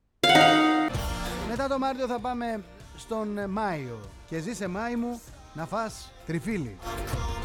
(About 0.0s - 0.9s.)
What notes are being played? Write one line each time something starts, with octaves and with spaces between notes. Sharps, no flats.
F5
F#5
D#4
F5